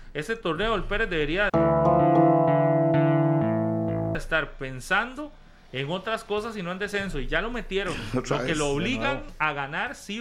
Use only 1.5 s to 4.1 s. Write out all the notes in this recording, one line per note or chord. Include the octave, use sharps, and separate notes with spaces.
D2 E3
F3
D3
E3
D3
D3
A2
A1